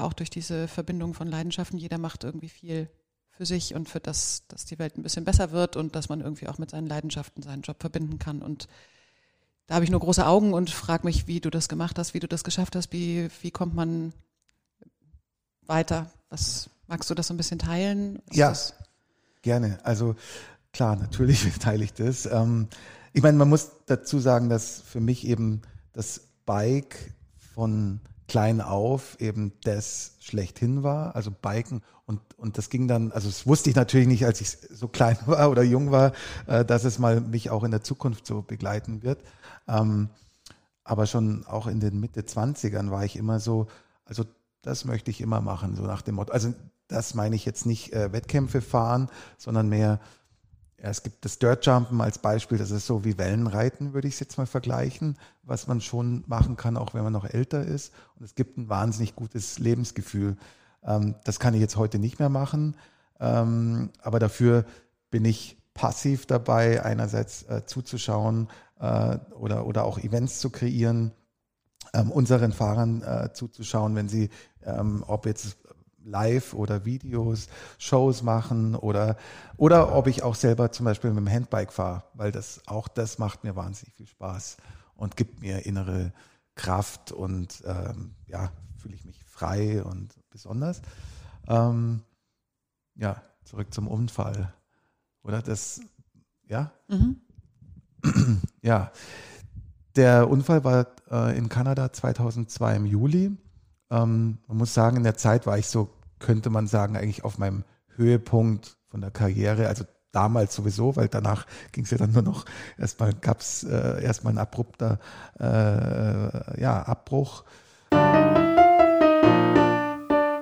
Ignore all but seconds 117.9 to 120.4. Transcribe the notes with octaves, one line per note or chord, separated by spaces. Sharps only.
G2 D3 F#3 D4 D5
D#4 D#5
E4 E5
F4 F5
E4 E5
D#4 D#5
A#2 F3 D#4 D#5
D4 D5
D4 D5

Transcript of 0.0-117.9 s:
auch durch diese Verbindung von Leidenschaften. Jeder macht irgendwie viel für sich und für das, dass die Welt ein bisschen besser wird und dass man irgendwie auch mit seinen Leidenschaften seinen Job verbinden kann. Und da habe ich nur große Augen und frage mich, wie du das gemacht hast, wie du das geschafft hast, wie, wie kommt man weiter? Was magst du das so ein bisschen teilen? Ist ja, gerne. Also klar, natürlich teile ich das. Ähm, ich meine, man muss dazu sagen, dass für mich eben das Bike von klein auf eben das schlechthin war, also Biken und und das ging dann, also das wusste ich natürlich nicht, als ich so klein war oder jung war, äh, dass es mal mich auch in der Zukunft so begleiten wird. Ähm, aber schon auch in den Mitte 20ern war ich immer so, also das möchte ich immer machen, so nach dem Motto. Also das meine ich jetzt nicht äh, Wettkämpfe fahren, sondern mehr es gibt das Dirtjumpen als Beispiel, das ist so wie Wellenreiten, würde ich es jetzt mal vergleichen, was man schon machen kann, auch wenn man noch älter ist. Und es gibt ein wahnsinnig gutes Lebensgefühl. Ähm, das kann ich jetzt heute nicht mehr machen, ähm, aber dafür bin ich passiv dabei, einerseits äh, zuzuschauen äh, oder, oder auch Events zu kreieren, ähm, unseren Fahrern äh, zuzuschauen, wenn sie, ob jetzt live oder Videos, Shows machen oder, oder ob ich auch selber zum Beispiel mit dem Handbike fahre, weil das, auch das macht mir wahnsinnig viel Spaß und gibt mir innere Kraft und ähm, ja, fühle ich mich frei und besonders. Ähm, ja, zurück zum Unfall. Oder das, ja? Mhm. Ja, der Unfall war äh, in Kanada 2002 im Juli. Ähm, man muss sagen, in der Zeit war ich so, könnte man sagen, eigentlich auf meinem Höhepunkt von der Karriere. Also damals sowieso, weil danach ging es ja dann nur noch, erstmal gab es äh, erstmal ein abrupter äh, ja, Abbruch.